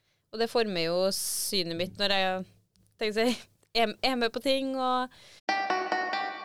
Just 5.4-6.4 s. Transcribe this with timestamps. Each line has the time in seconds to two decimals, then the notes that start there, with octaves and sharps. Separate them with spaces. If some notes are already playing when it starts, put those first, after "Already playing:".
5.49 G4
5.70 F#4
5.92 F#4
6.13 G4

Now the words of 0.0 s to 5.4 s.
Og det former jo synet mitt når jeg si, er med på ting og